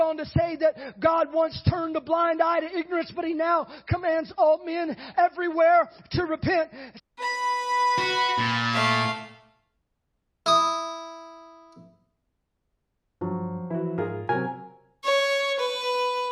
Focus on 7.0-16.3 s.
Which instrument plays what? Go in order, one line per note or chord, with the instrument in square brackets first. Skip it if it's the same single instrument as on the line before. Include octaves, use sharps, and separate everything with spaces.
[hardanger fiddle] B4 B5
[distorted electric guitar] F#4
A#2
[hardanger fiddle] A3 F5
[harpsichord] E4 D#6
[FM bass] G2 [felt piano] F3 F#3
[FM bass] E3 [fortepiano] E4 F#4
[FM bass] G#2 [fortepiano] F4 G#4 A#4
[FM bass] C3 [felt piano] F#3 C4 [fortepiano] A#4 [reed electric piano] G#5
[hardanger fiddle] C#5
B4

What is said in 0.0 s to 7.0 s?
on to say that God once turned a blind eye to ignorance, but He now commands all men everywhere to repent.